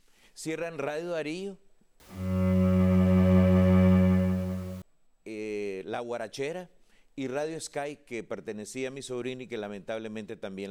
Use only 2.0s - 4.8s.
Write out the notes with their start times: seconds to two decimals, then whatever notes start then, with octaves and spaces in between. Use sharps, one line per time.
2.10 F#2 F#3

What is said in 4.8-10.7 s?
eh, La Guarachera, y Radio Sky, que pertenecía a mi sobrino y que lamentablemente también